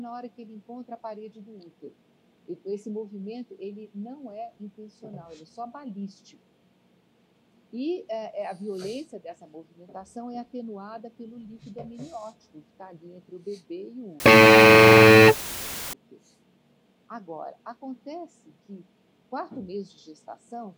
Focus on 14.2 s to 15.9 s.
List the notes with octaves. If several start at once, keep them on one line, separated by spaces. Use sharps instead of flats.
A4 C#5